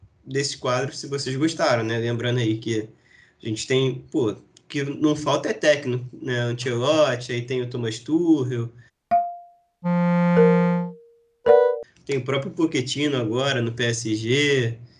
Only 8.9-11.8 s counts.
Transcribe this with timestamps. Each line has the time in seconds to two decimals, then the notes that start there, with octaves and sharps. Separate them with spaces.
9.11 F5
9.85 F3
10.37 A#4
11.46 A#4 B4 D5 F#5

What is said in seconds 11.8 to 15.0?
tem o próprio Pochettino agora no PSG,